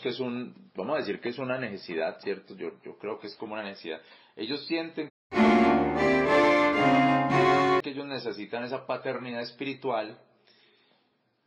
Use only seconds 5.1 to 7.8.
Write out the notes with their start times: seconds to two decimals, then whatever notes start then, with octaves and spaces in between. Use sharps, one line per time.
5.34 A3 A#3 C#4 D4 F4 F#4
5.66 D#2
5.96 C4 E4 G4 D5
6.27 D4 F4 A4 C5 D5
6.74 C#3 C4 D#4 G#4 F5
7.28 C#3 F4 F#4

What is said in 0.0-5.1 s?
que es un, vamos a decir que es una necesidad, ¿cierto? Yo, yo creo que es como una necesidad. Ellos sienten